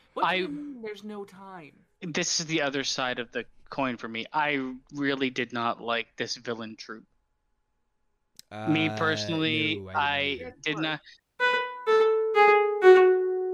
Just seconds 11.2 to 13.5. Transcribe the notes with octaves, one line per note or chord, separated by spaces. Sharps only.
B4
A4
G#4
F#4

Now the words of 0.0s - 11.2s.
What do I- you mean there's no time? this is the other side of the coin for me. I really did not like this villain troop. Me Uh, personally, no, I didn't did not